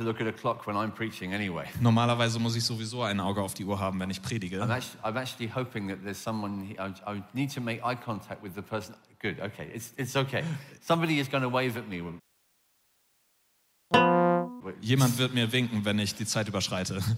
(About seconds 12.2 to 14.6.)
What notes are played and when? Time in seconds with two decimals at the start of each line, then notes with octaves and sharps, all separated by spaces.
13.94 F3 B3